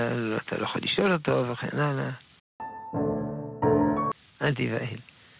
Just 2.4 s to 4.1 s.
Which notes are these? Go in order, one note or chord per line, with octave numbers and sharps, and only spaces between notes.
A5
E1 D2 D3 A3 D4
E1 D2 D3 A3 D4 A#5
C#6